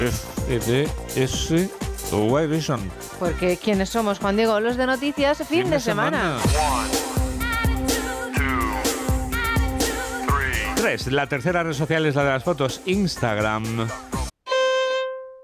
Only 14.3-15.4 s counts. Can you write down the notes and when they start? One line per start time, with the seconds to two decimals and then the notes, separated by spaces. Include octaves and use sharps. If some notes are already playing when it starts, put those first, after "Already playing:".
14.48 C5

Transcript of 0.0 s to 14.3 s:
FDS o Vision. Porque ¿quiénes somos, Juan Diego? Los de noticias fin, de, semana. 3. La tercera red social es la de las fotos, Instagram.